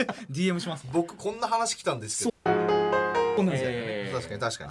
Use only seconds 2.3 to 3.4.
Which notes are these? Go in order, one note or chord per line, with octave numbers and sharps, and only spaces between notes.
G#2 F3 G#3 F#4
G#4
C5
A#4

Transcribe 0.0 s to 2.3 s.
DM します。僕、こんな話来たんですけど。